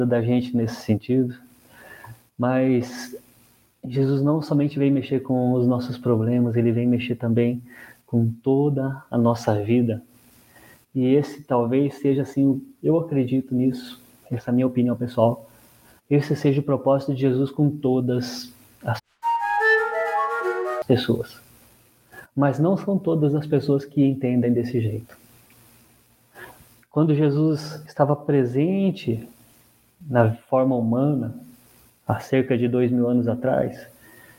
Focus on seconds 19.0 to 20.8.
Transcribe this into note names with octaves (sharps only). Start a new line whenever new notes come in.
A#5
G#5
A4
A#4
E5
G#5
C#6
A#4
F#4
D#5